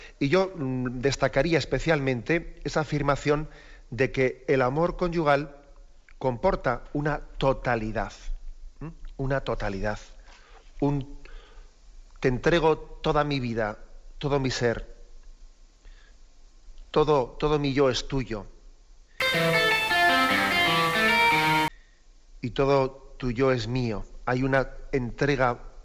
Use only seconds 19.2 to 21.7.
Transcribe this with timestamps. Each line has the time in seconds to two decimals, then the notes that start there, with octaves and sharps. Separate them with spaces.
19.22 C5
19.34 E3
19.55 A4
19.72 A5
19.91 F4
20.09 C4
20.30 G2
20.52 F4
20.66 E3
20.95 A3
21.09 A#4
21.32 D#3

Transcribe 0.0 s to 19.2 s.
y yo mm, destacaría especialmente esa afirmación de que el amor conyugal comporta una totalidad, una totalidad. Un, te entrego toda mi vida, todo mi ser, todo, todo mi yo es tuyo